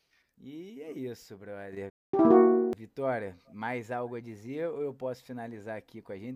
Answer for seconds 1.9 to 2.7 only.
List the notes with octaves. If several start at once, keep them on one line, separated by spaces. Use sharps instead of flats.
G4
E4
A#3
F#4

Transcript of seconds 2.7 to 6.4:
Vitória, mais algo a dizer ou eu posso finalizar aqui com a gente?